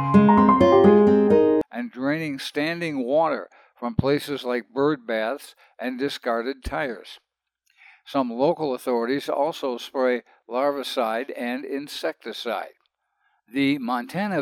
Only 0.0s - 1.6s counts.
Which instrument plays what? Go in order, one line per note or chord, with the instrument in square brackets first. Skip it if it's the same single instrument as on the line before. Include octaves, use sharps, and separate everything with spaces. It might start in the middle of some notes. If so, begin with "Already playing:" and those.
Already playing: [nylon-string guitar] C#3 [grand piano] C6
[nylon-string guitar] G#3
[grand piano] A#5
[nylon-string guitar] C4 [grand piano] C6
[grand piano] C6
[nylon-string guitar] F4 [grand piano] C#5
[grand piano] G4
[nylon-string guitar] G#3 [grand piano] G#4
[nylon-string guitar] C4
[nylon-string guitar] D#4 [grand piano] A#4